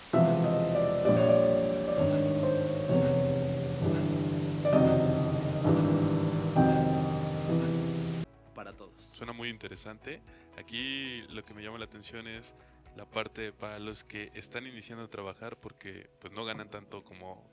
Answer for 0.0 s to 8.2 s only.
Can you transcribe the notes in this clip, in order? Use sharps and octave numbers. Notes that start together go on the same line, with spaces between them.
E1 E2 C3 F3 E5
D#5
D5
A#1 A#2 G3 D5
C#5
D5
D5
G#1 G2 D#3 C#5
C#5
C5
C#5
F1 E2 C3 C#5
G1 G2 E3 G3
D5
F#1 F2 C3 D#3 F#3 D#5
G#1 G2 E3 G3
F2 C3 D#3 F#3 G5
E2 C3 E3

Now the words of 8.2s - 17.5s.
para todos. Suena muy interesante. Aquí lo que me llama la atención es la parte para los que están iniciando a trabajar porque pues no ganan tanto como,